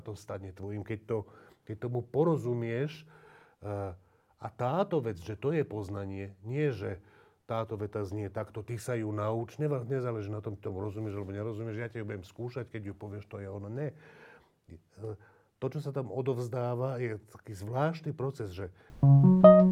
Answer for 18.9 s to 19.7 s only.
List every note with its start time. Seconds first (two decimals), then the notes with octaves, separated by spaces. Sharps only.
19.03 C#3
19.24 F#3
19.44 F#3 D#5